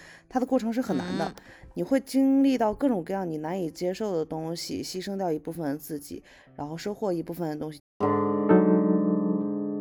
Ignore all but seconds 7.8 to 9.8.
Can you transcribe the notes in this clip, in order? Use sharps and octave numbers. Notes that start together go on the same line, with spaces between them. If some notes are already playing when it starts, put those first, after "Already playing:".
G#2 D3
F#3 D#4 A4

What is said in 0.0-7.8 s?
它的过程是很难的，你会经历到各种各样你难以接受的东西，牺牲掉一部分自己，然后收获一部分的东西。